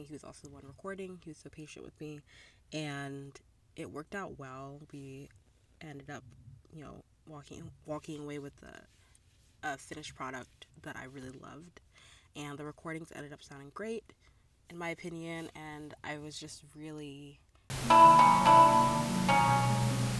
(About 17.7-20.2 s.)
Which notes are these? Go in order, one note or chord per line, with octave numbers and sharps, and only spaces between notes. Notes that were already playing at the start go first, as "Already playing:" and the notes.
Already playing: C3
A#3
D4 E4
D#3
C#4 D#4
F#3
C3 D4 E4
A#3
D#3
F#3
B2 C#4 D#4
B2
G#3
C4